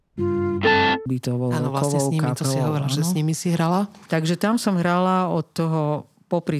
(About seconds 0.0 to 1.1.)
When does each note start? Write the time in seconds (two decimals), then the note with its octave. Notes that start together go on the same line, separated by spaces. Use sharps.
0.18 F#1 G2 F4
0.63 A2 C4 A4 A5 A6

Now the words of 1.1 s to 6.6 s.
Beatovou Áno, vlastne s nimi, kapelou, to si hovorila, že s nimi si hrala. Takže tam som hrala od toho, popri